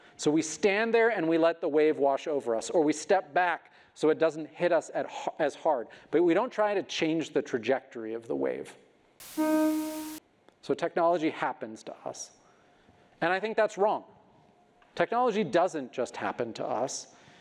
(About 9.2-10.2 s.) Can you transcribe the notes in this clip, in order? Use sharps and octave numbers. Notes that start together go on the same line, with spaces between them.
D#4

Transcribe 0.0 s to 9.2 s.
So we stand there and we let the wave wash over us, or we step back so it doesn't hit us at, as hard. But we don't try to change the trajectory of the wave.